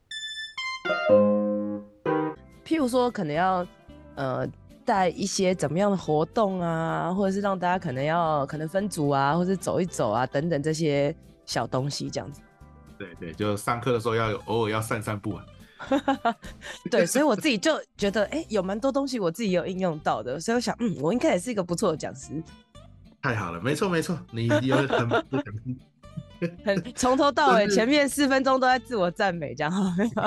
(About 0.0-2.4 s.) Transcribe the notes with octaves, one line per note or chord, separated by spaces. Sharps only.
A6
C6
F#4 D#5 F5
G#2 C5
D#3 G4 B4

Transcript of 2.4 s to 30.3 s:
譬如说可能要呃带一些怎么样的活动啊，或者是让大家可能要可能分组啊，或者走一走啊等等这些小东西这样子。对对，就上课的时候要有偶尔要散散步啊。对，所以我自己就觉得哎，有蛮多东西我自己有应用到的，所以我想嗯，我应该也是一个不错的讲师。太好了，没错没错，你有很很 从头到尾前面四分钟都在自我赞美，这样。